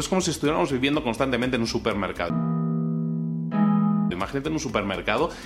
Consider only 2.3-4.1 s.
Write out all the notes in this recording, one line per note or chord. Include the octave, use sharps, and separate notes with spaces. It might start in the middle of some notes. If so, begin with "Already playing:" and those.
Already playing: E3 A#3 D#4 G4
E3 G#3 D#4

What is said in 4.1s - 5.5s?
Imagínate en un supermercado